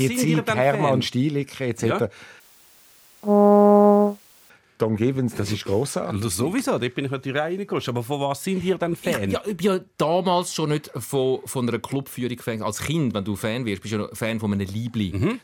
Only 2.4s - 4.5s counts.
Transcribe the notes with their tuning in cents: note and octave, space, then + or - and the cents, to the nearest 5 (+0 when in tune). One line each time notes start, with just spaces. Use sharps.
G#3 -20